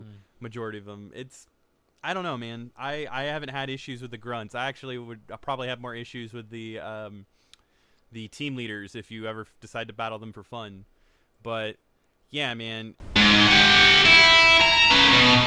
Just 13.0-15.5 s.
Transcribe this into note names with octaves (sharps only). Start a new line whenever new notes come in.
G#2
G4 F#5
E4
A#5
C#4 B4
B2